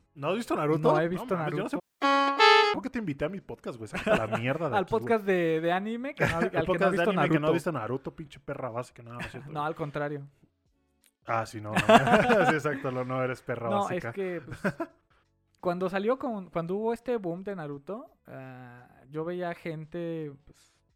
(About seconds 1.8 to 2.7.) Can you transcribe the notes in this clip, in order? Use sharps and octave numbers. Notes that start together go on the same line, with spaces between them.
C#4
G#4 A4